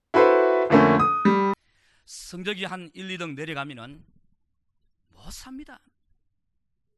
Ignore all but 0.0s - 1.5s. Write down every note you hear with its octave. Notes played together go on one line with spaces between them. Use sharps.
E4 F#4 A4 B4 C5 E5
F2 D3 A3 A#3 C#4
D#6
G3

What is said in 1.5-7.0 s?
성적이 한 1, 2등 내려가면은 못 삽니다.